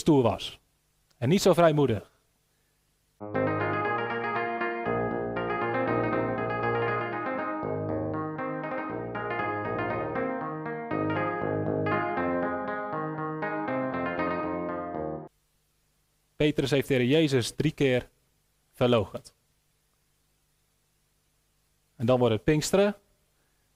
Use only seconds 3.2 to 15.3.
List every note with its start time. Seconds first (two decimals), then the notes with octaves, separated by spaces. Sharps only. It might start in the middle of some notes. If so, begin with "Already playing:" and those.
Already playing: G#2
3.34 G#1 C4
3.47 D#4
3.60 G#3 F4
3.73 G#4
3.85 A#2 G#4
3.98 A#4
4.10 A#3 A#4
4.24 G#4
4.35 A#3 F4
4.61 A#3 F4
4.86 A#1 G#4
5.11 A#1
5.36 F3 A#4
5.50 G#4
5.61 A#2 F4
5.74 C4
5.88 A#1 D#4
6.04 D#4
6.13 A#1 C4
6.38 A#1 G#4
6.50 G#4
6.63 A#2 G#4
6.75 A#4
6.82 F4
6.88 G#3 G#4
7.01 F4
7.13 G#3 D#4
7.26 C4
7.38 G#3 D#4
7.63 G#1
7.89 D#2
8.14 D#3
8.38 D#3 C4
8.64 G#3 D#4
8.71 C4
8.78 D#4
8.90 A#1
9.15 G#3 A#4
9.30 F4
9.39 G#2 G#4
9.65 A#1 D#4
9.79 F4
9.90 D#2 D#4
10.15 A#3 C4
10.41 D#3
10.66 A#3
10.91 G#1 D#4
11.10 A#4
11.15 F3 G#4
11.42 G#1
11.66 G#1
11.86 G#4
11.91 G#3 F4
12.17 F2 C4
12.43 G#3
12.68 G#3
12.93 D#3
13.18 D#3
13.42 G#3 D#4
13.68 C3 C4
13.93 F2 C4
14.06 F4
14.18 F2 D#4
14.31 D#4
14.43 F2
14.69 F3
14.95 D#2